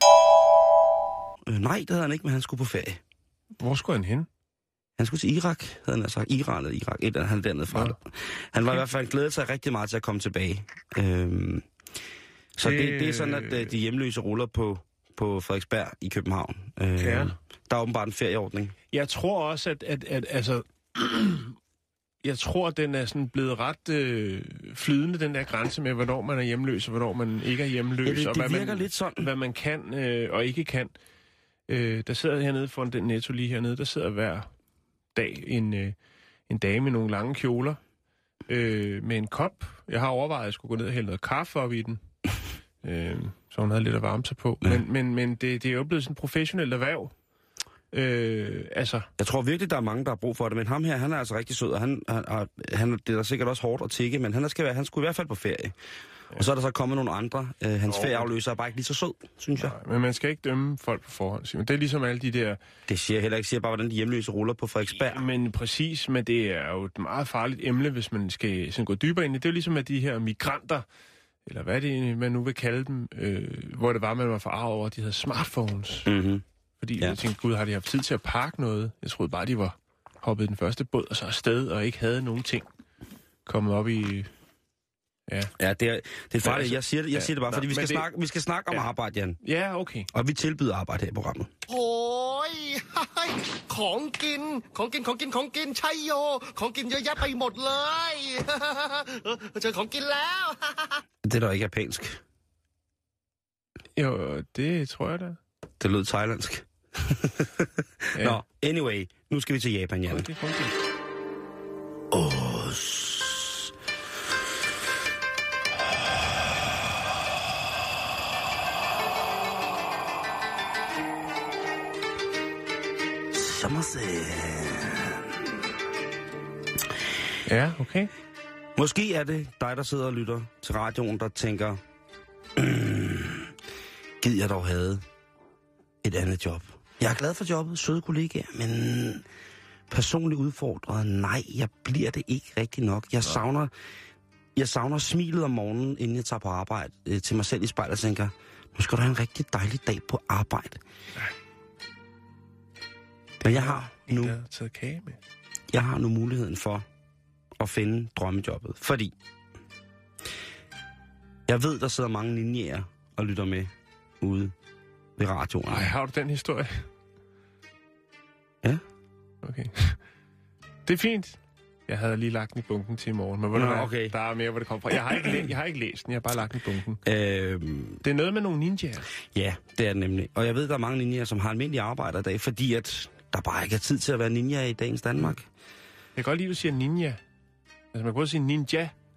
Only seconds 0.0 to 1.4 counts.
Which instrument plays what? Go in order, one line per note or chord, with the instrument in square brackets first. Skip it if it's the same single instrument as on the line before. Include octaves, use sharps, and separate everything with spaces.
[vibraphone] D5 E5 G5 G#5 B5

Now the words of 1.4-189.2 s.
Øh, nej, det havde han ikke, men han skulle på ferie. Hvor skulle han hen? Han skulle til Irak, havde han sagt. Iran eller Irak, et eller andet, han er dernede fra. Nå. Han var i hvert fald glædet sig rigtig meget til at komme tilbage. Øhm, så det, Det- det er sådan, at øh, de hjemløse ruller på, på Frederiksberg i København. Øh, Ja. Der er åbenbart en ferieordning. Jeg tror også, at, at, at altså... jeg tror, den er sådan blevet ret øh, flydende, den der grænse med, hvornår man er hjemløs, og hvornår man ikke er hjemløs. Ja, det- og det hvad virker man, lidt sådan. Hvad man kan øh, og ikke kan. Øh, der sidder hernede foran den netto lige hernede, der sidder hver dag en, øh, en dame med nogle lange kjoler øh, med en kop. Jeg har overvejet, at jeg skulle gå ned og hælde noget kaffe op i den. Øh, så hun havde lidt at varme sig på. Ja. Men, men, men det, det er jo blevet sådan et professionelt erhverv. Øh, altså, Jeg tror virkelig, der er mange, der har brug for det, men ham her, han er altså rigtig sød, og han, han, han, det er sikkert også hårdt at tikke, men han, skal være, han skulle i hvert fald på ferie. Ja. Og så er der så kommet nogle andre. Øh, hans ferieafløser er bare ikke lige så sød, synes jeg. men man skal ikke dømme folk på forhånd. Simon. Det er ligesom alle de der... Det siger jeg heller ikke. Siger bare, hvordan de hjemløse ruller på Frederiksberg. Men præcis, men det er jo et meget farligt emne, hvis man skal sådan gå dybere ind i. Det er jo ligesom, at de her migranter, eller hvad det, man nu vil kalde dem, øh, hvor det var, man var forarvet over, at de havde smartphones. Mm-hmm fordi ja. jeg tænkte, gud, har de haft tid til at pakke noget? Jeg troede bare, de var hoppet den første båd og så afsted, og ikke havde nogen ting kommet op i... Ja, ja det, er, det er farligt. Altså, jeg siger det, jeg ja, siger det bare, fordi vi skal, det... snakke, vi skal snakke om arbejde, Jan. Ja, okay. Og vi tilbyder arbejde her i programmet. Hoi, hej, kongen, kongen, kongen, kongen, chai jo, kongen, jeg er i mod løg. Jeg kongen Det er da ikke japansk. Jo, det tror jeg da. Det lød thailandsk ja. Nå, anyway, nu skal vi til Japan, Jan. Okay, okay. Os. Ja, okay. Måske er det dig, der sidder og lytter til radioen, der tænker, gid jeg dog havde et andet job. Jeg er glad for jobbet, søde kollegaer, men personligt udfordret, nej, jeg bliver det ikke rigtig nok. Jeg savner, jeg savner smilet om morgenen, inden jeg tager på arbejde, øh, til mig selv i spejlet og tænker, nu skal du have en rigtig dejlig dag på arbejde. Men jeg har nu, Der er taget kage med. jeg har nu muligheden for at finde drømmejobbet, fordi jeg ved, der sidder mange ninjaer og lytter med ude ved radioen. Ej, har du den historie? Ja. Okay. Det er fint. Jeg havde lige lagt den i bunken til i morgen, men Nå, okay. der er mere, hvor det kommer fra. Jeg har ikke, læ- jeg har ikke læst den, jeg har bare lagt den i bunken. Øhm, Det er noget med nogle ninjaer. ja, det er det nemlig. Og jeg ved, der er mange ninjaer, som har almindelige arbejder i dag, fordi at der bare ikke er tid til at være ninja i dagens Danmark. Jeg kan godt lide, at du siger ninja. Altså, man kan både sige ninja